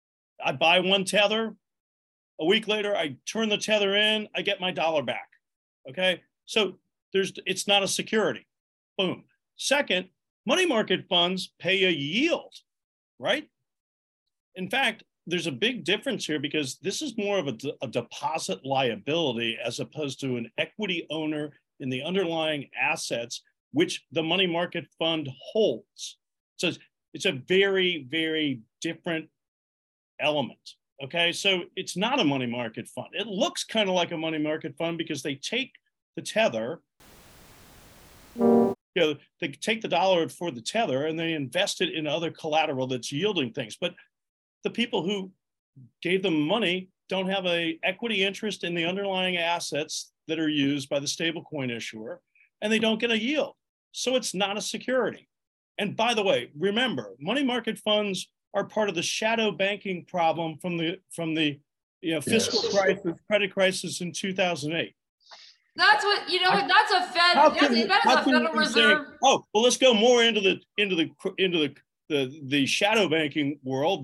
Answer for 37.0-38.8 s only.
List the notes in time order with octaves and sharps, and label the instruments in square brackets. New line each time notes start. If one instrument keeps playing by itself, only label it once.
[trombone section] A1 B2 G3 [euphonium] A#3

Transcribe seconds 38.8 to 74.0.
you know, they take the dollar for the tether and they invest it in other collateral that's yielding things. But the people who gave them money don't have a equity interest in the underlying assets that are used by the stablecoin issuer, and they don't get a yield. So it's not a security. And by the way, remember, money market funds are part of the shadow banking problem from the from the you know, fiscal yes. crisis, credit crisis in 2008. That's what you know. I, that's a Fed. That's, that is a Federal Reserve. Say, oh well, let's go more into the into the into the the, the shadow banking world.